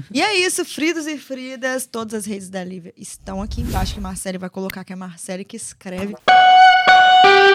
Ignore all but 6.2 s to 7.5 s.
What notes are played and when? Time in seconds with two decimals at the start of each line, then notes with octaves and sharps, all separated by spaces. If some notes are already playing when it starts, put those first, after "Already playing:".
6.29 F#5
6.89 F#5
7.24 G4